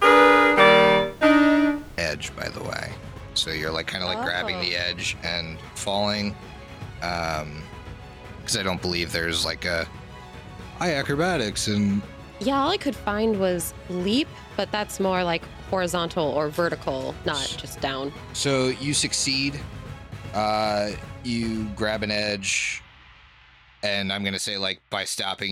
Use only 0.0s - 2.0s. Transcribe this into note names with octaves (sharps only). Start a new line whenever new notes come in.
D4 G#4 A#4 B4
D#3 G3 A#3 D5
D4 D#4